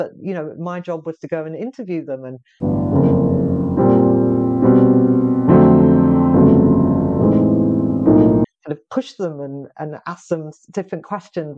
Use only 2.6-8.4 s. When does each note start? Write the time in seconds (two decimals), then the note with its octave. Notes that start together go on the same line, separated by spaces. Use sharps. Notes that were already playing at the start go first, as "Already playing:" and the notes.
Already playing: A1 G2 D3 F#3 B3
2.92 F#1 F2 C#3
3.77 A#2 G3 C4
4.62 B2 G3 C4
5.48 F2 D3 F#3 A3 C4
6.34 G1 F2 C#3 F#3 A3
7.19 A2 E3 G#3 C4 D#4
8.05 B1 A2 F3 A#3 D#4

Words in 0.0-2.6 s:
But, you know, my job was to go and interview them and